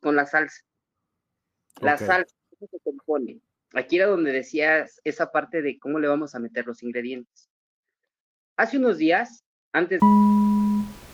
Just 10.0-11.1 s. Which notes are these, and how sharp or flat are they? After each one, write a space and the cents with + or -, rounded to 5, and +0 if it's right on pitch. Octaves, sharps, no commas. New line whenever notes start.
G#3 +0 B5 -15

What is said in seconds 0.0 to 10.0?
con la salsa. La salsa se compone. Aquí era donde decías esa parte de cómo le vamos a meter los ingredientes. Hace unos días, antes